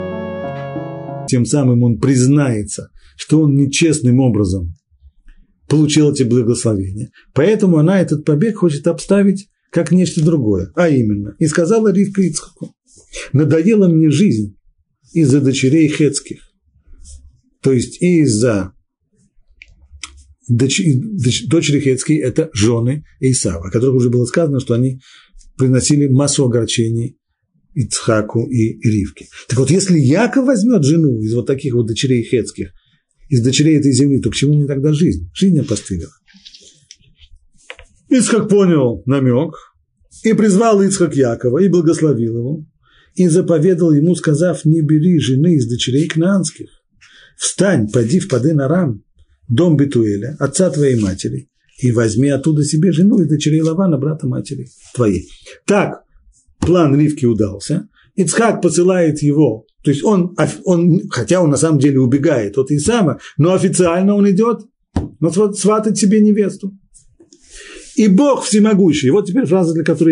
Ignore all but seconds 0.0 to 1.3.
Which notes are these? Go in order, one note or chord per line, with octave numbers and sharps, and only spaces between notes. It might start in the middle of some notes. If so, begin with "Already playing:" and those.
Already playing: F#2 E3 C#5
A3
C#3
E3
C#3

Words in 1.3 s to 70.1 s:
тем самым он признается, что он нечестным образом получил эти благословения. Поэтому она этот побег хочет обставить как нечто другое, а именно, и сказала Ривка Ицхаку, надоела мне жизнь из-за дочерей хетских, то есть и из-за дочери Хецкие– это жены Исава, о которых уже было сказано, что они приносили массу огорчений Ицхаку и Ривке. Так вот, если Яков возьмет жену из вот таких вот дочерей Хецких, из дочерей этой земли, то к чему мне тогда жизнь? Жизнь опостылила. Ицхак понял намек и призвал Ицхак Якова и благословил его, и заповедал ему, сказав, не бери жены из дочерей кнанских, встань, пойди в Паден Арам, дом Бетуэля, отца твоей матери, и возьми оттуда себе жену и дочерей Лавана, брата матери твоей. Так план Ривки удался. Ицхак посылает его, то есть он, он, хотя он на самом деле убегает от Исама, но официально он идет но сватать себе невесту. И Бог всемогущий, вот теперь фраза, для которой